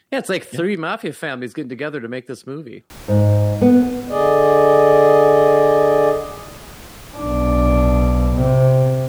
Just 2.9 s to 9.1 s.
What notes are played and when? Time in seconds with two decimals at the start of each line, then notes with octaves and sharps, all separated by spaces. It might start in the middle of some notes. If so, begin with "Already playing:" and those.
3.08 G#2
3.61 B3
4.09 D3 G#4 D5 D#5
7.18 B1 D4
8.35 C3